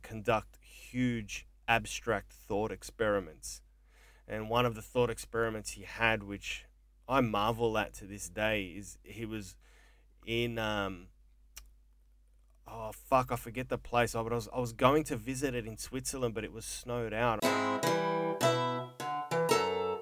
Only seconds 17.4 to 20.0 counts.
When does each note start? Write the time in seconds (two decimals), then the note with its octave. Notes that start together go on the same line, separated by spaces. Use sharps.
17.42 G#2 G#3 C4 E4
17.83 E3 G3
18.41 B2 E4 E5
19.00 D3
19.31 E3
19.49 F#2 A4 A#5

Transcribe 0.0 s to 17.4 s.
conduct huge abstract thought experiments. And one of the thought experiments he had, which I marvel at to this day, is he was in um oh fuck I forget the place. Oh, but I was I was going to visit it in Switzerland, but it was snowed out.